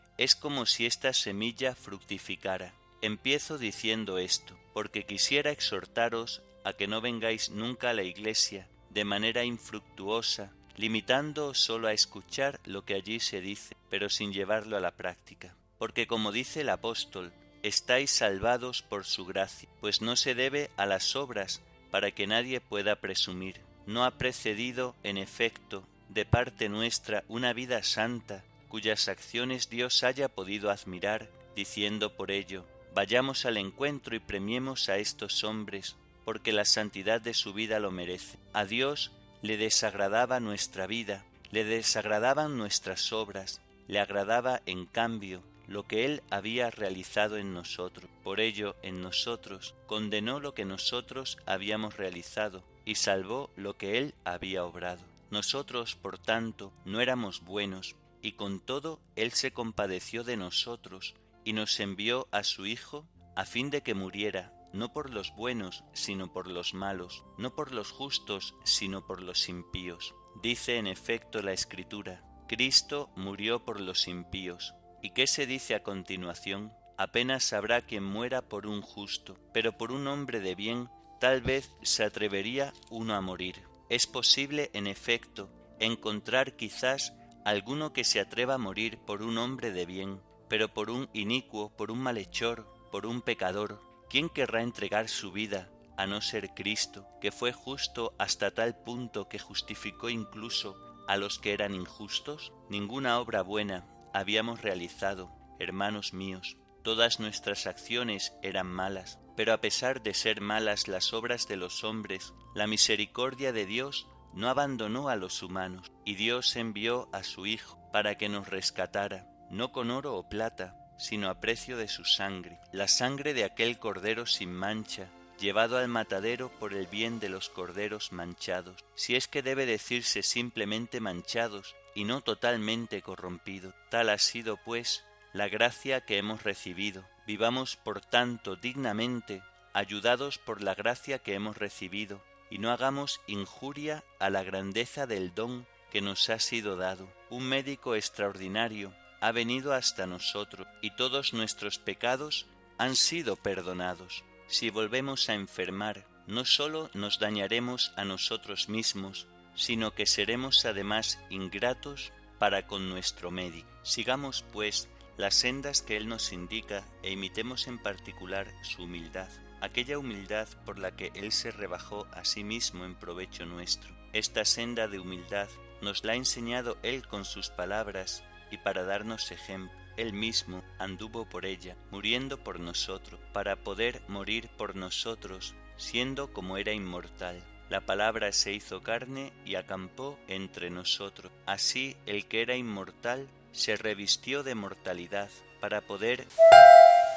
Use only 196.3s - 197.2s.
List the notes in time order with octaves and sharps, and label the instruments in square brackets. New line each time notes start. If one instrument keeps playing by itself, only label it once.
[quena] E5
[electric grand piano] F5 G5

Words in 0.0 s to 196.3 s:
es como si esta semilla fructificara. Empiezo diciendo esto, porque quisiera exhortaros a que no vengáis nunca a la iglesia de manera infructuosa, limitando solo a escuchar lo que allí se dice, pero sin llevarlo a la práctica. Porque como dice el apóstol, estáis salvados por su gracia, pues no se debe a las obras para que nadie pueda presumir. No ha precedido, en efecto, de parte nuestra una vida santa, cuyas acciones Dios haya podido admirar, diciendo por ello, vayamos al encuentro y premiemos a estos hombres, porque la santidad de su vida lo merece. A Dios le desagradaba nuestra vida, le desagradaban nuestras obras, le agradaba en cambio lo que Él había realizado en nosotros. Por ello, en nosotros condenó lo que nosotros habíamos realizado y salvó lo que Él había obrado. Nosotros, por tanto, no éramos buenos, y con todo Él se compadeció de nosotros y nos envió a su Hijo a fin de que muriera, no por los buenos, sino por los malos, no por los justos, sino por los impíos. Dice en efecto la Escritura, Cristo murió por los impíos ¿Y qué se dice a continuación? Apenas habrá quien muera por un justo, pero por un hombre de bien tal vez se atrevería uno a morir. Es posible, en efecto, encontrar quizás alguno que se atreva a morir por un hombre de bien, pero por un inicuo, por un malhechor, por un pecador. ¿Quién querrá entregar su vida a no ser Cristo, que fue justo hasta tal punto que justificó incluso a los que eran injustos? Ninguna obra buena, habíamos realizado, hermanos míos. Todas nuestras acciones eran malas, pero a pesar de ser malas las obras de los hombres, la misericordia de Dios no abandonó a los humanos, y Dios envió a su Hijo para que nos rescatara, no con oro o plata, sino a precio de su sangre, la sangre de aquel cordero sin mancha, llevado al matadero por el bien de los corderos manchados, si es que debe decirse simplemente manchados, y no totalmente corrompido. Tal ha sido, pues, la gracia que hemos recibido. Vivamos, por tanto, dignamente, ayudados por la gracia que hemos recibido, y no hagamos injuria a la grandeza del don que nos ha sido dado. Un médico extraordinario ha venido hasta nosotros, y todos nuestros pecados han sido perdonados. Si volvemos a enfermar, no sólo nos dañaremos a nosotros mismos, sino que seremos además ingratos para con nuestro médico. Sigamos, pues, las sendas que Él nos indica e imitemos en particular su humildad, aquella humildad por la que Él se rebajó a sí mismo en provecho nuestro. Esta senda de humildad nos la ha enseñado Él con sus palabras y para darnos ejemplo. Él mismo anduvo por ella, muriendo por nosotros, para poder morir por nosotros, siendo como era inmortal la palabra se hizo carne y acampó entre nosotros. Así el que era inmortal se revistió de mortalidad para poder